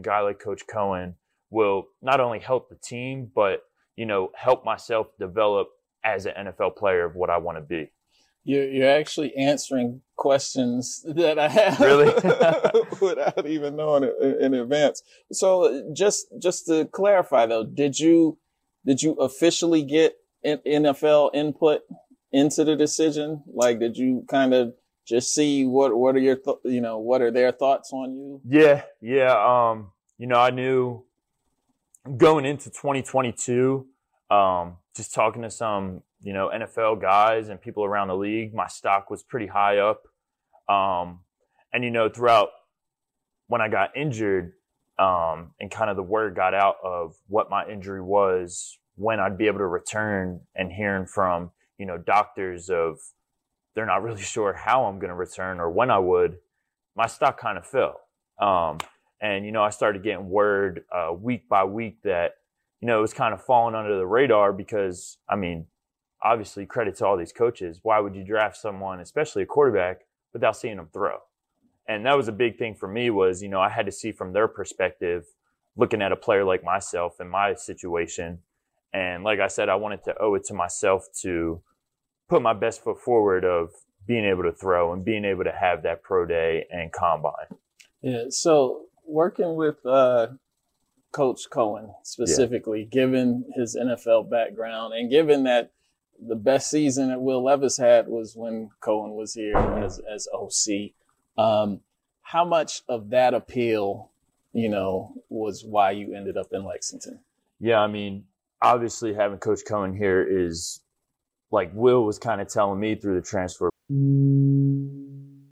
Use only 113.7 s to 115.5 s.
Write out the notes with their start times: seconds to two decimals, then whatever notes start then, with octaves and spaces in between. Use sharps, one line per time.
113.90 C#3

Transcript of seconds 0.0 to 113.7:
a guy like Coach Coen will not only help the team, but you know help myself develop as an NFL player of what I want to be. You're, you're actually answering questions that I have really without even knowing it in advance. So just, just to clarify though, did you, did you officially get NFL input into the decision? Like, did you kind of just see what, what are your, th- you know, what are their thoughts on you? Yeah. Yeah. Um, you know, I knew going into 2022, um, just talking to some you know, NFL guys and people around the league, my stock was pretty high up. Um, and you know, throughout when I got injured, um, and kind of the word got out of what my injury was, when I'd be able to return, and hearing from you know doctors of they're not really sure how I'm going to return or when I would, my stock kind of fell. Um, and you know, I started getting word uh, week by week that you know it was kind of falling under the radar because I mean, obviously credit to all these coaches. Why would you draft someone, especially a quarterback, without seeing them throw? And that was a big thing for me was, you know, I had to see from their perspective, looking at a player like myself in my situation. And like I said, I wanted to owe it to myself to put my best foot forward of being able to throw and being able to have that pro day and combine. Yeah. So working with uh, Coach Coen specifically, yeah. given his NFL background and given that the best season that Will Levis had was when Coen was here as, as OC. Um, how much of that appeal, you know, was why you ended up in Lexington? Yeah, I mean, obviously having Coach Coen here is like Will was kind of telling me through the transfer